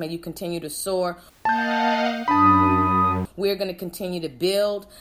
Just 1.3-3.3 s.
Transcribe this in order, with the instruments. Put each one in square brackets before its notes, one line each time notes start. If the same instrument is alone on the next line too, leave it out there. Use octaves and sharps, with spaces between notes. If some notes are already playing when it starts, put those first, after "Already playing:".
[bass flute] A#3 [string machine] D#5 F5 F#5 [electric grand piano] A5 G6
[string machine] F#2 [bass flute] D4 [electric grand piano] A5 B5 [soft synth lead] D#6